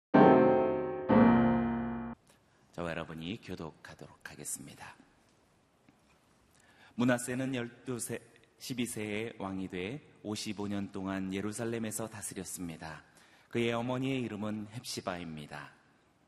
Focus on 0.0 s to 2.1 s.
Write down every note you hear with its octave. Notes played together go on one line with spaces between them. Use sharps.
C3 D#3 F#3 A3 C4
C2 A#2 F3